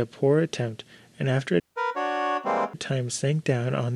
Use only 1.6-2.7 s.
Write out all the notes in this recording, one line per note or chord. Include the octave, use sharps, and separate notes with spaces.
A#4 B4
D4 F#4 C#5
E3 G3 G#3 A#3 C4